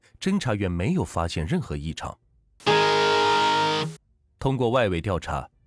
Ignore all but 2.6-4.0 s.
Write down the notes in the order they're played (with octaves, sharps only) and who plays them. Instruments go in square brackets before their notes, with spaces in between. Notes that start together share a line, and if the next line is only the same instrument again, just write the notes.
[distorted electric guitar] D#3 G#3 [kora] G#4 [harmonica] A#4